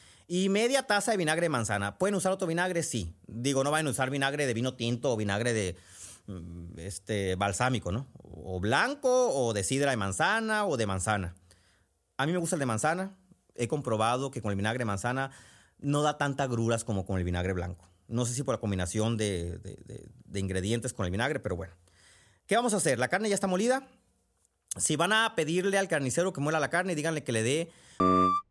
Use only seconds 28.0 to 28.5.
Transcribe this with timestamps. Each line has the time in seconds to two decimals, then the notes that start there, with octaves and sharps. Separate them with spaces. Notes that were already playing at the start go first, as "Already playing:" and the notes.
Already playing: F#2 D6